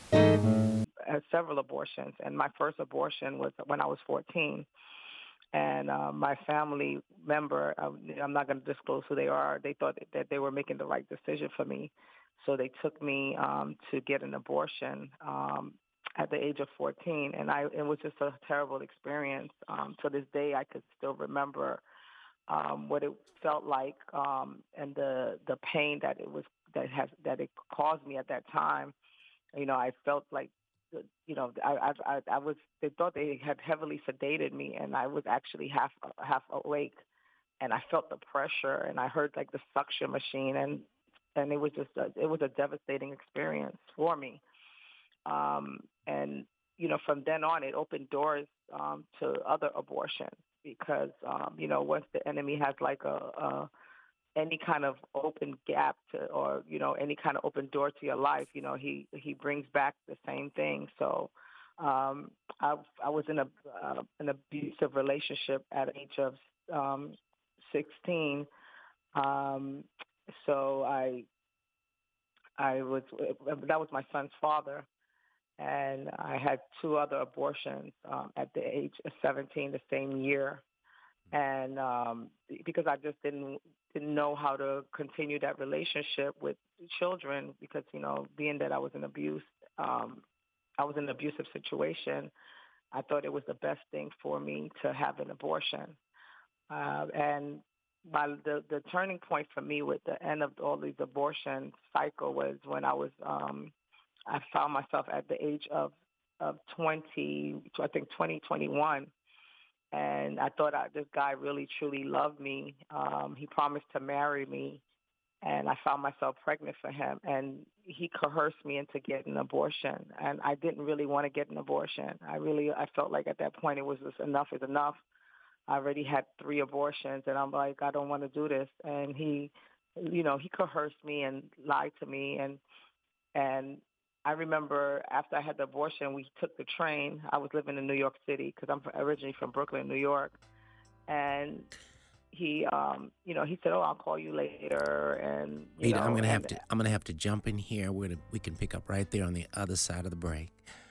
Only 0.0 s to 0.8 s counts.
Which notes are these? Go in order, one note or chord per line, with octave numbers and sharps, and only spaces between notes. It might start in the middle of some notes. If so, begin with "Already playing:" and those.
G#2 E3 A3 D#4 A4 D#5
A2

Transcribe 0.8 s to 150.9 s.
had several abortions. And my first abortion was when I was 14 and uh, my family member, uh, I'm not going to disclose who they are, they thought that they were making the right decision for me. So they took me um, to get an abortion um, at the age of 14, and I it was just a terrible experience. Um, to this day, I could still remember um, what it felt like um, and the the pain that it was that has that it caused me at that time. You know, I felt like you know, I, I, I was. They thought they had heavily sedated me, and I was actually half half awake, and I felt the pressure, and I heard like the suction machine, and and it was just a, it was a devastating experience for me. Um, and you know, from then on, it opened doors um, to other abortions because um, you know, once the enemy has like a, a any kind of open gap to or you know any kind of open door to your life you know he he brings back the same thing so um i i was in a uh, an abusive relationship at age of um 16 um so i i was that was my son's father. And i had two other abortions um at the age of 17 the same year. And um because I just didn't didn't know how to continue that relationship with children because you know being that I was in abuse um I was in an abusive situation I thought it was the best thing for me to have an abortion. Uh, and by the the turning point for me with the end of all these abortion cycle was when I was um I found myself at the age of of 20 I think 2021 and I thought I, this guy really truly loved me. Um, he promised to marry me, and I found myself pregnant for him. And he coerced me into getting an abortion, and I didn't really want to get an abortion. I really, I felt like at that point it was just enough is enough. I already had three abortions, and I'm like, I don't want to do this. And he, you know, he coerced me and lied to me, and and I remember after I had the abortion, we took the train. I was living in New York City because I'm originally from Brooklyn, New York, and he, um, you know, he said, "Oh, I'll call you later." And you Rita, know, I'm gonna have to I'm gonna have to jump in here. We're gonna, we can pick up right there on the other side of the break.